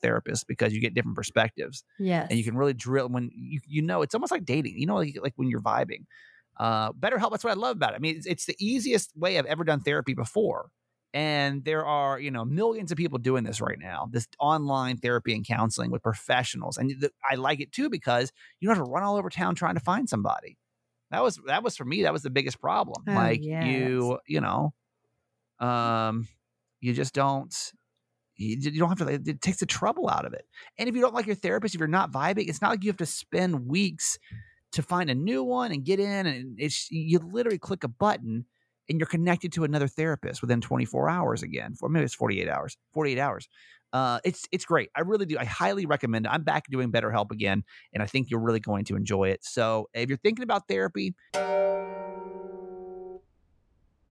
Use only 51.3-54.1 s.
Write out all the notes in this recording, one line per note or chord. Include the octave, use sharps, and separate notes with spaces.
F#3 G3 A#4 A#5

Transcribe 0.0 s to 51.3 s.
therapists because you get different perspectives Yeah. and you can really drill when you you know it's almost like dating. You know, like like when you're vibing. Uh, BetterHelp. That's what I love about it. I mean, it's, it's the easiest way I've ever done therapy before, and there are you know millions of people doing this right now. This online therapy and counseling with professionals, and the, I like it too because you don't have to run all over town trying to find somebody. That was that was for me. That was the biggest problem. Oh, like yes. you, you know, um, you just don't. You, don't have to. It takes the trouble out of it. And if you don't like your therapist, if you're not vibing, it's not like you have to spend weeks to find a new one and get in. And it's you literally click a button and you're connected to another therapist within 24 hours again. For maybe it's 48 hours. 48 hours. Uh, it's it's great. I really do. I highly recommend it. I'm back doing BetterHelp again, and I think you're really going to enjoy it. So if you're thinking about therapy,